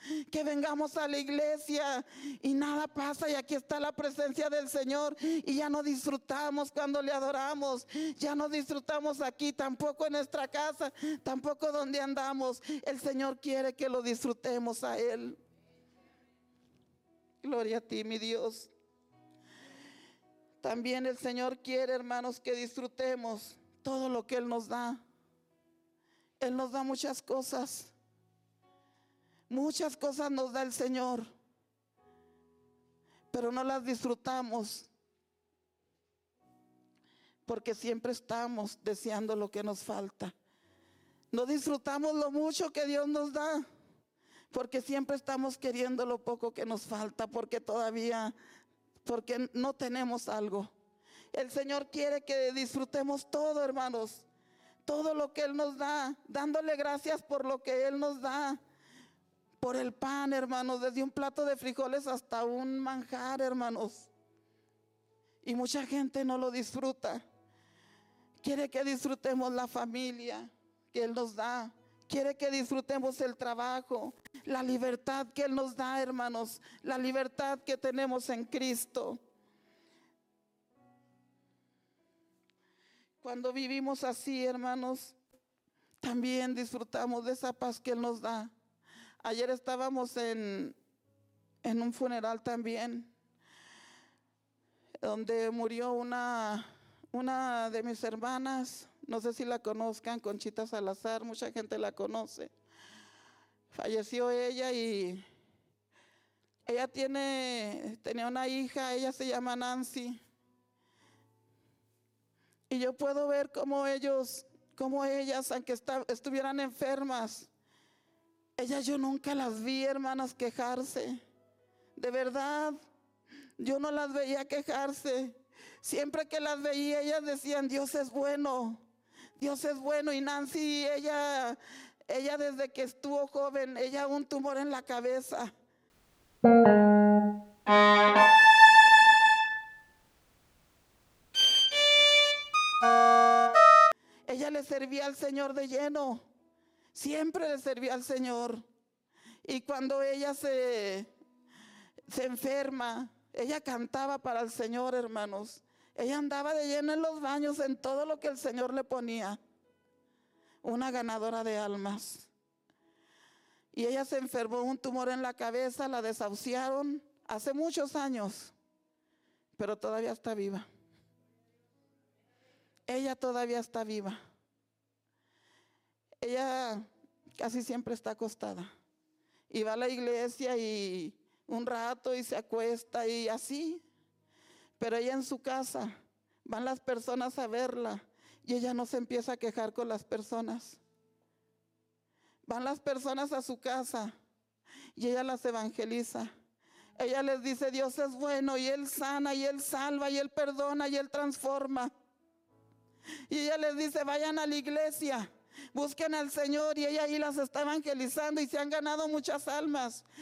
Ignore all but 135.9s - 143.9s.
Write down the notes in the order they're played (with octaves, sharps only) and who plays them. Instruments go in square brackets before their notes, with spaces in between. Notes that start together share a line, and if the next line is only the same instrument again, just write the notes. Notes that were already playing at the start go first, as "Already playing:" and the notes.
[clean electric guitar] A#3
G#3
[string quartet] G#3
A5
[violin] G6
D5
[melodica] D#6
A#3 F#5
D#5 E5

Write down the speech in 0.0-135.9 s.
Que vengamos a la iglesia y nada pasa y aquí está la presencia del Señor y ya no disfrutamos cuando le adoramos, ya no disfrutamos aquí, tampoco en nuestra casa, tampoco donde andamos. El Señor quiere que lo disfrutemos a Él. Gloria a ti, mi Dios. También el Señor quiere, hermanos, que disfrutemos todo lo que Él nos da. Él nos da muchas cosas. Muchas cosas nos da el Señor, pero no las disfrutamos porque siempre estamos deseando lo que nos falta. No disfrutamos lo mucho que Dios nos da, porque siempre estamos queriendo lo poco que nos falta, porque todavía, porque no tenemos algo. El Señor quiere que disfrutemos todo, hermanos, todo lo que Él nos da, dándole gracias por lo que Él nos da por el pan, hermanos, desde un plato de frijoles hasta un manjar, hermanos. Y mucha gente no lo disfruta. Quiere que disfrutemos la familia que Él nos da. Quiere que disfrutemos el trabajo, la libertad que Él nos da, hermanos, la libertad que tenemos en Cristo. Cuando vivimos así, hermanos, también disfrutamos de esa paz que Él nos da. Ayer estábamos en, en un funeral también, donde murió una, una de mis hermanas, no sé si la conozcan, Conchita Salazar, mucha gente la conoce. Falleció ella y ella tiene, tenía una hija, ella se llama Nancy. Y yo puedo ver cómo ellos, cómo ellas, aunque estuvieran enfermas, ellas yo nunca las vi, hermanas, quejarse. De verdad, yo no las veía quejarse. Siempre que las veía, ellas decían, Dios es bueno, Dios es bueno. Y Nancy, ella, ella desde que estuvo joven, ella un tumor en la cabeza.